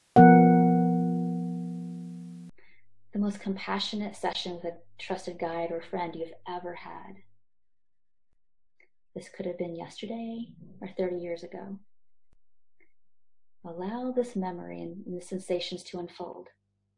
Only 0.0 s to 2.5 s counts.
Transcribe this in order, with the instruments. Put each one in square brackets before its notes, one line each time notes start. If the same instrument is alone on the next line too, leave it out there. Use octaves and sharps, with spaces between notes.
[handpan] F3 B3 A#4 F#5